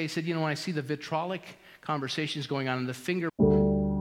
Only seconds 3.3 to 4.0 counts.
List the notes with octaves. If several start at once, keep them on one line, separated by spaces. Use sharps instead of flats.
D2 D3 G3 D4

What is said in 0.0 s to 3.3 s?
He said, You know, when I see the vitriolic conversations going on and the finger